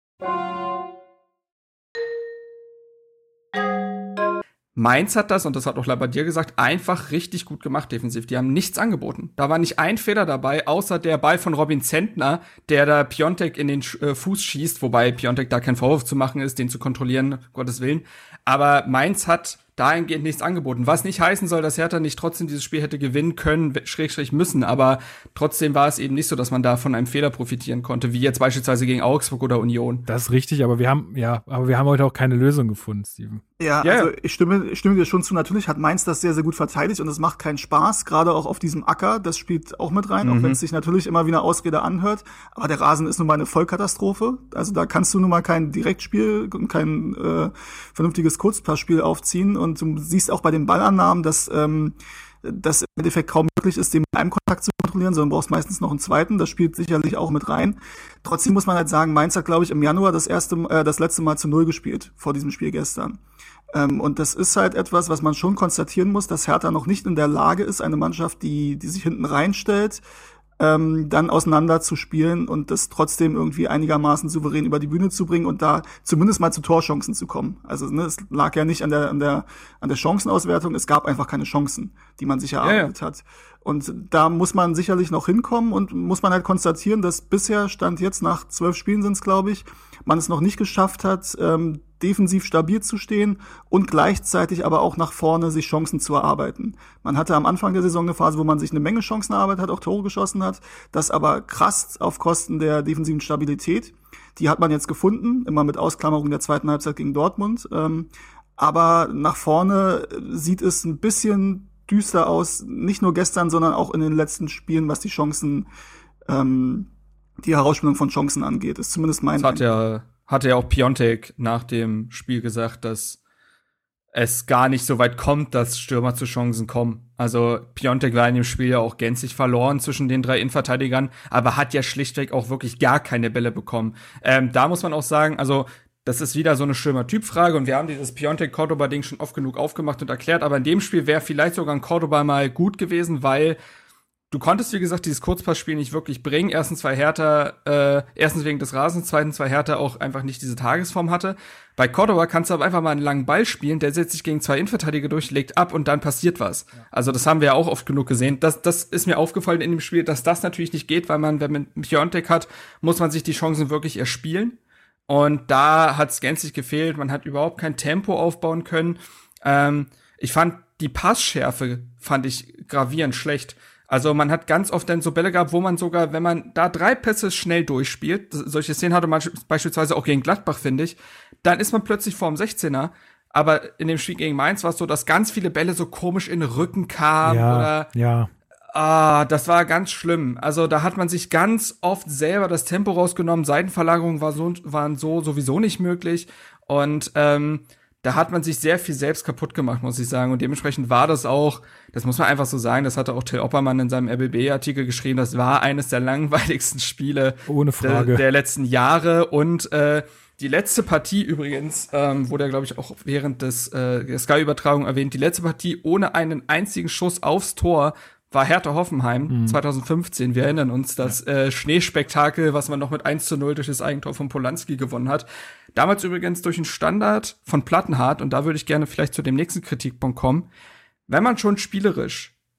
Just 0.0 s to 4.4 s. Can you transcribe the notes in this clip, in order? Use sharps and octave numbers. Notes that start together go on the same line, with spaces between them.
F#3 F4 C#5 F#5 C6
A#4
G3 G#4 C5 F#5 D#6 G#6
F4 G#4 D#5 C6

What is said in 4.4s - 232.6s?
Mainz hat das, und das hat auch Labadier gesagt, einfach richtig gut gemacht defensiv. Die haben nichts angeboten. Da war nicht ein Fehler dabei, außer der Ball von Robin Zentner, der da Piontek in den äh, Fuß schießt, wobei Piontek da kein Vorwurf zu machen ist, den zu kontrollieren, Gottes Willen. Aber Mainz hat dahingehend nichts angeboten. Was nicht heißen soll, dass Hertha nicht trotzdem dieses Spiel hätte gewinnen können, schrägstrich müssen, aber trotzdem war es eben nicht so, dass man da von einem Fehler profitieren konnte, wie jetzt beispielsweise gegen Augsburg oder Union. Das ist richtig, aber wir haben, ja, aber wir haben heute auch keine Lösung gefunden, Steven. Ja, ja, also ich stimme, ich stimme dir schon zu. Natürlich hat Mainz das sehr, sehr gut verteidigt und es macht keinen Spaß, gerade auch auf diesem Acker. Das spielt auch mit rein, mhm. auch wenn es sich natürlich immer wie eine Ausrede anhört. Aber der Rasen ist nun mal eine Vollkatastrophe. Also da kannst du nun mal kein Direktspiel, kein äh, vernünftiges Kurzpassspiel aufziehen. Und du siehst auch bei den Ballannahmen, dass ähm, das im Endeffekt kaum möglich ist, den mit einem Kontakt zu kontrollieren, sondern brauchst meistens noch einen zweiten. Das spielt sicherlich auch mit rein. Trotzdem muss man halt sagen, Mainz hat, glaube ich, im Januar das erste, äh, das letzte Mal zu Null gespielt vor diesem Spiel gestern. Ähm, und das ist halt etwas, was man schon konstatieren muss, dass Hertha noch nicht in der Lage ist, eine Mannschaft, die, die sich hinten reinstellt, ähm, dann auseinander zu spielen und das trotzdem irgendwie einigermaßen souverän über die Bühne zu bringen und da zumindest mal zu Torchancen zu kommen. Also ne, es lag ja nicht an der an der an der Chancenauswertung, es gab einfach keine Chancen, die man sich erarbeitet ja, ja. hat. Und da muss man sicherlich noch hinkommen und muss man halt konstatieren, dass bisher stand jetzt nach zwölf Spielen sind es glaube ich, man es noch nicht geschafft hat, ähm, defensiv stabil zu stehen und gleichzeitig aber auch nach vorne sich Chancen zu erarbeiten. Man hatte am Anfang der Saison eine Phase, wo man sich eine Menge Chancen erarbeitet hat, auch Tore geschossen hat, das aber krass auf Kosten der defensiven Stabilität. Die hat man jetzt gefunden, immer mit Ausklammerung der zweiten Halbzeit gegen Dortmund. Ähm, aber nach vorne sieht es ein bisschen düster aus, nicht nur gestern, sondern auch in den letzten Spielen, was die Chancen, ähm, die Herausspielung von Chancen angeht. Ist zumindest mein. Das hat ja hatte ja auch Piontek nach dem Spiel gesagt, dass es gar nicht so weit kommt, dass Stürmer zu Chancen kommen. Also Piontek war in dem Spiel ja auch gänzlich verloren zwischen den drei Innenverteidigern, aber hat ja schlichtweg auch wirklich gar keine Bälle bekommen. Ähm, da muss man auch sagen, also das ist wieder so eine Stürmer-Typ-Frage und wir haben dieses Piontek-Cordoba-Ding schon oft genug aufgemacht und erklärt, aber in dem Spiel wäre vielleicht sogar ein Cordoba mal gut gewesen, weil du konntest, wie gesagt, dieses Kurzpassspiel nicht wirklich bringen. Erstens, weil Hertha, äh, erstens wegen des Rasens, zweitens, weil Hertha auch einfach nicht diese Tagesform hatte. Bei Cordoba kannst du aber einfach mal einen langen Ball spielen, der setzt sich gegen zwei Innenverteidiger durch, legt ab und dann passiert was. Ja. Also das haben wir ja auch oft genug gesehen. Das, das ist mir aufgefallen in dem Spiel, dass das natürlich nicht geht, weil man, wenn man Piontek hat, muss man sich die Chancen wirklich erspielen. Und da hat es gänzlich gefehlt. Man hat überhaupt kein Tempo aufbauen können. Ähm, ich fand die Passschärfe fand ich gravierend schlecht. Also man hat ganz oft dann so Bälle gehabt, wo man sogar, wenn man da drei Pässe schnell durchspielt, solche Szenen hatte man beispielsweise auch gegen Gladbach, finde ich, dann ist man plötzlich vorm 16er. Aber in dem Spiel gegen Mainz war es so, dass ganz viele Bälle so komisch in den Rücken kamen ja, oder ja. Ah, das war ganz schlimm. Also da hat man sich ganz oft selber das Tempo rausgenommen. Seitenverlagerungen war so, waren so sowieso nicht möglich. Und ähm, da hat man sich sehr viel selbst kaputt gemacht, muss ich sagen. Und dementsprechend war das auch, das muss man einfach so sagen, das hatte auch Till Oppermann in seinem RBB-Artikel geschrieben, das war eines der langweiligsten Spiele Ohne Frage. Der, der letzten Jahre. Und äh, die letzte Partie übrigens, ähm, wurde ja, glaube ich, auch während des äh, der Sky-Übertragung erwähnt, die letzte Partie ohne einen einzigen Schuss aufs Tor war Hertha Hoffenheim mhm. 2015. Wir erinnern uns, das ja. äh, Schneespektakel, was man noch mit 1 zu 0 durch das Eigentor von Polanski gewonnen hat. Damals übrigens durch einen Standard von Plattenhardt, und da würde ich gerne vielleicht zu dem nächsten Kritikpunkt kommen. Wenn man schon spielerisch